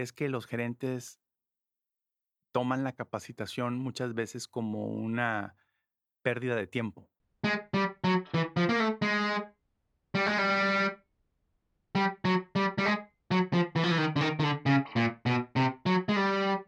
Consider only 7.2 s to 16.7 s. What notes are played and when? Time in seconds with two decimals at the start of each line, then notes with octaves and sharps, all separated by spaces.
7.44 G#3
7.74 G3
8.04 F#3
8.34 E3
8.57 F3
8.69 A#3
8.80 A3
9.02 G#3
10.15 G3
10.26 G#3
10.38 G3
11.95 G3
12.25 F#3
12.56 G3
12.78 G3
12.86 G#3
13.31 F#3
13.53 F3
13.76 E3
13.83 F3
13.91 E3
13.98 D#3
14.16 D3
14.21 D#3
14.40 D#3
14.43 D3
14.66 C#3
14.96 A#2
15.26 B2
15.56 C3
15.86 F#3
16.09 G#3
16.16 G3